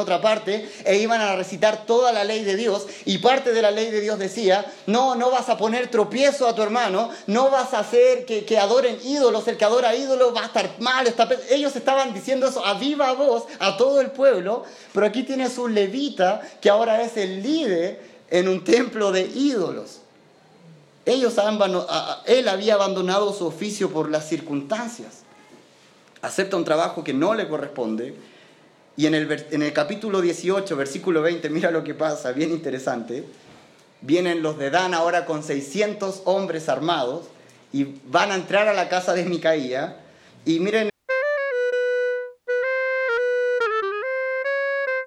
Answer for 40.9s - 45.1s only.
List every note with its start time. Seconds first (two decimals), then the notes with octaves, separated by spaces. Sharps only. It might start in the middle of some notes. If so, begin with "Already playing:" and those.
41.09 C5
41.23 D5
41.37 C#5
41.52 B4
41.72 B4
42.49 B4
42.63 C5
43.09 A#4
43.18 B4
43.60 A#4
43.66 G#4
43.71 A4
43.82 G4
43.91 G#4
44.03 C5
44.44 C#5
44.87 C5